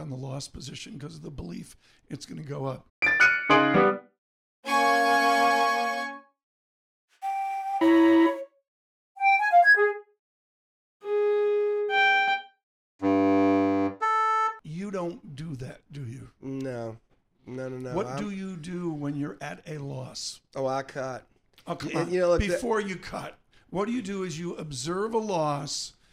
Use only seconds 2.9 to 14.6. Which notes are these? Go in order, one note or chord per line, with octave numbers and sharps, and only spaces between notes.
A6 D7
F6 F#6 C#7 D#7
C#3 D#4 G#4 C6 D7 F#7
G3 B3
A#3 C#4 G#5 C#6
G5
E4 C#5 A#5 B5
G5
G#5
F5
G#6
G#4
G#4
G5
G2
A4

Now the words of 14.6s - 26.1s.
You don't do that, do you? No, no, no, no. What I'm, do you do when you're at a loss? Oh, I cut. Oh, you know, before you cut, what do you do is you observe a loss